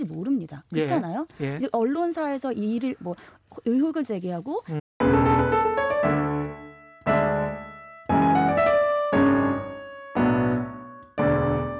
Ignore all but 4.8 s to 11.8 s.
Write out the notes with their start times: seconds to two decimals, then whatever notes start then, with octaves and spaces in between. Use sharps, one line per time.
5.00 E1 D2 C#3 B4
5.13 A4
5.25 A4
5.39 B4
5.52 A4
5.65 A4
5.77 C#5
5.90 D5
6.03 D2 D3 A3 E5
7.06 D2 D3 G#3 D4 E5
8.09 F#1 F#2 E3 G#3 G#5
8.22 G#5
8.35 F#5
8.48 D5
8.57 E5
8.66 D5
9.12 G#1 F#2 C#3 G#3 D4 C#5
10.15 B1 A2 F#3 B3 D4
11.18 E1 D2 D3 D5